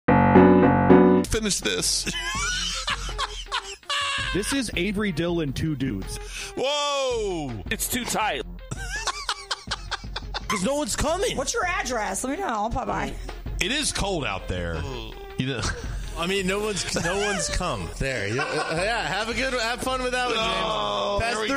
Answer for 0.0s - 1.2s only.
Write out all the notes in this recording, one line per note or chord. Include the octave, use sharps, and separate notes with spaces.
F#1
F#2 F#3 B3 D4
F#1
F#2 F#3 B3 D4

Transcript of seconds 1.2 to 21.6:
Finish this. This is Avery Dill and two dudes. Whoa. It's too tight. Because no one's coming. What's your address? Let me know. I'll pop by. It is cold out there. You know. I mean, no one's no one's come there. Uh, yeah, have a good, have fun with that one, James. Oh, Past three go.